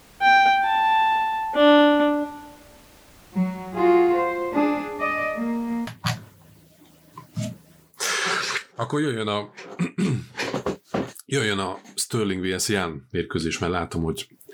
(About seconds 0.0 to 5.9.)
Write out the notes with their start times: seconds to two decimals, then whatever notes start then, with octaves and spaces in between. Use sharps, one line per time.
0.22 G5
0.65 A5
1.55 D4
3.34 F#3
3.75 F4 F#4 G#4
4.13 C5
4.52 D4 G#4
4.97 D5 D#5
5.37 A#3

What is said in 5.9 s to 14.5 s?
Akkor jöjjön a jöjjön a Sterling vs. Jan mérkőzés, mert látom, hogy